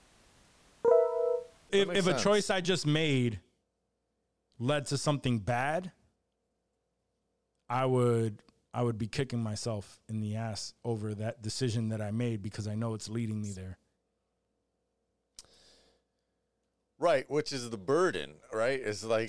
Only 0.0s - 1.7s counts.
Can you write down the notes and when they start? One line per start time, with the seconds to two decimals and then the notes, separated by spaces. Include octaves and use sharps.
0.85 A#4
0.88 B4
0.91 E5